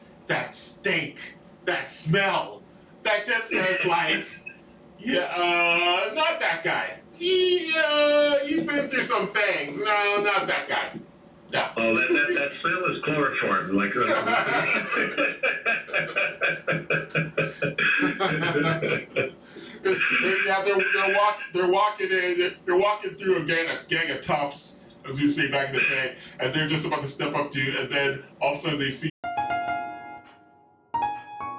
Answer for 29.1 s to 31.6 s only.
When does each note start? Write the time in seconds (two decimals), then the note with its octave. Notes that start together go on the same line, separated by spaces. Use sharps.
29.24 F5
29.37 G#5
29.50 F5
29.68 F5
30.94 A#5
31.02 G#5
31.40 C#6